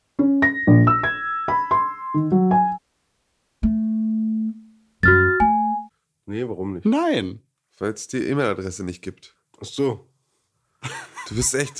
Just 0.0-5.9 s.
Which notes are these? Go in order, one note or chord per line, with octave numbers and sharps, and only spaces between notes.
C#4
A#6
A#1
E6
G#6
B5
C6
D#3
F#3
G#5
A3
F#2 G3 F#4 F6 A6
A3 G#5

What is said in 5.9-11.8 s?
Nee, warum nicht? Nein. Weil es die E-Mail-Adresse nicht gibt. Ach so. Du bist echt.